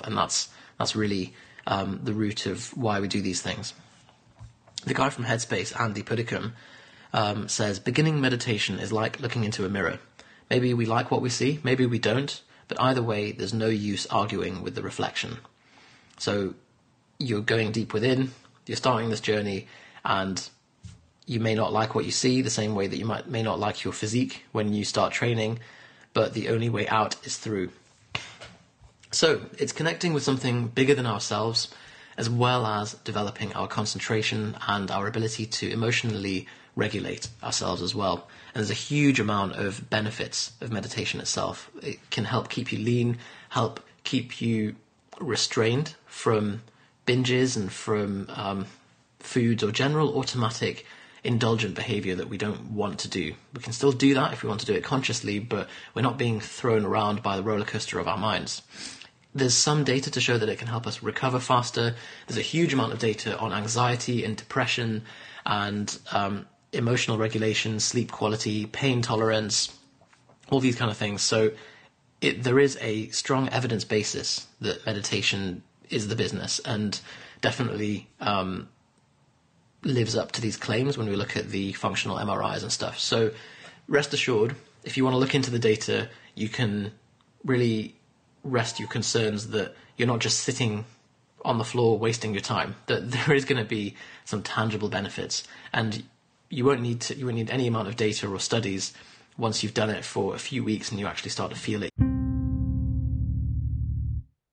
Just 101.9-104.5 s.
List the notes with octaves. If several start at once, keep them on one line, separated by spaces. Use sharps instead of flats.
D1 B1 C3 C4